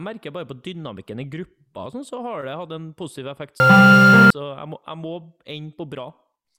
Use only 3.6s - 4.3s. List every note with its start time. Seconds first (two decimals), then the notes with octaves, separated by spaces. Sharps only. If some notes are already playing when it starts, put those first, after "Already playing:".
Already playing: C3 F6
3.69 G3
4.13 A#3